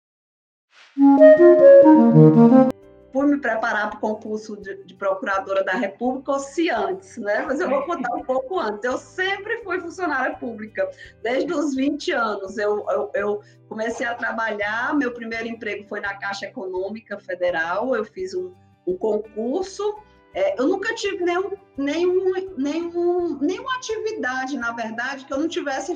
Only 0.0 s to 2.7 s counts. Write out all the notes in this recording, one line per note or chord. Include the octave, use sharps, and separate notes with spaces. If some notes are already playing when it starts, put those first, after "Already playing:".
C#4
D#5
F4
C#5
D#4
A#3
D#3
A#3
C4